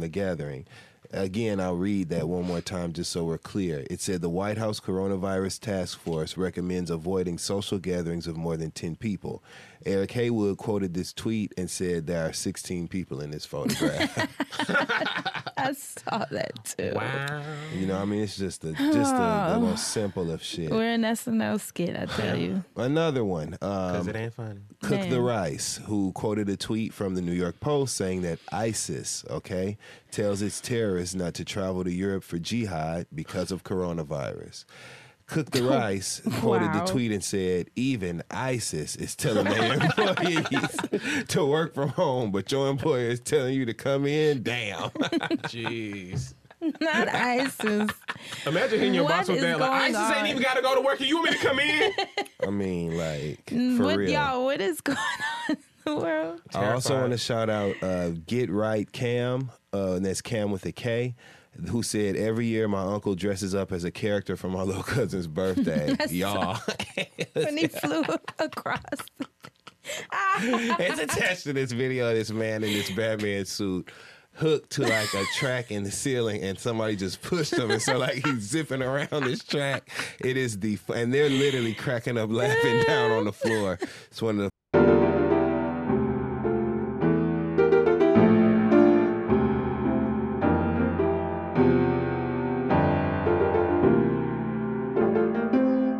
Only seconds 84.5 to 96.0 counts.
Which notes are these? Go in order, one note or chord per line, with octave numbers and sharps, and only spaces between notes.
E2 D3 G3 A#3 F4 A4
F4 A4
E4 G4
D4 F4
E4 G4
E1 D2 C3
F4 A4
E2 E3 A3
G4 A#4
G4 A#4
F4 A4
E4 G4
A#1 A2 F3 A3
D4 F4
E1 D2 C3
C4 E4
F1 F2 E3 A#3 D4
A#3
A#3
C4
E4 G4
E2 C3 F3
G1 F2 D3
F4 A4
G4 A#4
F4 A4
D4 F4
D2 C3 E3 A#3
A1 A2 G3 F4 A4
F4 A4
A#3
C4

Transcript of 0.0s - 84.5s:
the gathering. Again, I'll read that one more time just so we're clear. It said the White House Coronavirus Task Force recommends avoiding social gatherings of more than 10 people. Eric Haywood quoted this tweet and said there are 16 people in this photograph. I saw that too. Wow. you know, I mean, it's just the just the, the most simple of shit. We're an SNL skit, I tell you. Another one. Because Um, it ain't funny. Cook the Rice, who quoted a tweet from the New York Post saying that ISIS, okay, tells its terrorists not to travel to Europe for jihad because of coronavirus. Cook the Rice quoted Wow. the tweet and said, even ISIS is telling their employees to work from home, but your employer is telling you to come in? Damn. Jeez. Not ISIS. Imagine hitting your What boss with that. Like, going ISIS ain't even got to go to work. and You want me to come in? I mean, like, for what real. y'all, what is going on in the world? I also want to shout out uh, Get Right Cam, uh, and that's Cam with a K, who said every year my uncle dresses up as a character for my little cousin's birthday. Y'all, When he flew across. it's attached to this video of this man in this Batman suit. Hooked to like a track in the ceiling, and somebody just pushed him, and so like he's zipping around this track. It is the and they're literally cracking up, laughing down on the floor. It's one of the